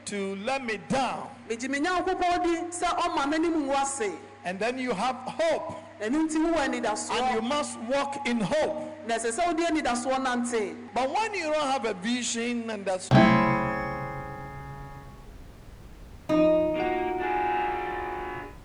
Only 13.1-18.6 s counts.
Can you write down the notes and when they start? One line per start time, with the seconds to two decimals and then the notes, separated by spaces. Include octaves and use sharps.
13.11 C2 C#3 F#3 A3 C4 E4
16.29 F3 D#4 F4
16.76 A#3 F4 F#4 F#5
17.20 D4 G#4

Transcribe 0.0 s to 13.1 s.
to let me down. Megye me nyankopɔn di sɛ ɔma m'anim ngu ase And then you have hope. ɛno nti wowɔ And you must walk in hope. na ɛsɛ sɛ wode anidasoɔ nante But when you don't have a vision and there's